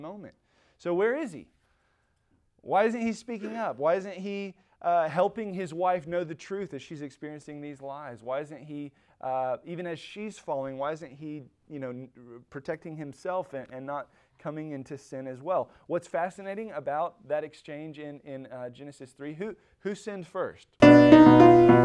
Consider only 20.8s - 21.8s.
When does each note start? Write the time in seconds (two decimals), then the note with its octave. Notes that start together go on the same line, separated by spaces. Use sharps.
20.82 B2 D4
21.12 D#4
21.26 B2
21.40 F4
21.69 B2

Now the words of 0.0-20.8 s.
moment. So, where is he? Why isn't he speaking up? Why isn't he uh, helping his wife know the truth as she's experiencing these lies? Why isn't he, uh, even as she's falling, why isn't he, you know, protecting himself and, and, not coming into sin as well? What's fascinating about that exchange in, in uh, Genesis 3, who, who sinned first?